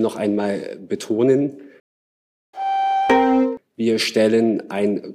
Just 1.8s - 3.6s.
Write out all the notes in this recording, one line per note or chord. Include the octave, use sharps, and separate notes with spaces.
G5
C4 A#4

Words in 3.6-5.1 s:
Wir stellen ein